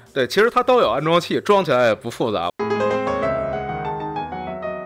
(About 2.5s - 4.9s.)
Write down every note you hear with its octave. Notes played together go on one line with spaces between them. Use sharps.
A2 G#4
G#3 G#4
C5
C4 C5
D#2 C#5
C#2 E5
C#2
G#3 F#5
D#3 F#5
G#3 A5
D#4 A5
E2 G#5
F#3 F#5
F#3 E5
F#3 D#5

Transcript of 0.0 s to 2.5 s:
对，其实它都有安装器，装起来也不复杂。